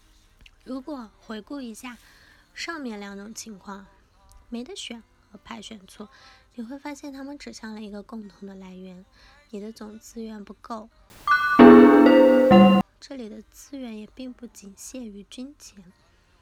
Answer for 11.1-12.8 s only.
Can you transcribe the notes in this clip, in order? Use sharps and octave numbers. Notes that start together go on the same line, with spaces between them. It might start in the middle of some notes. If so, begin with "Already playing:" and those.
D6 F#6
B3 D4 E4 G#4 B4
C5
G3 F#5 F7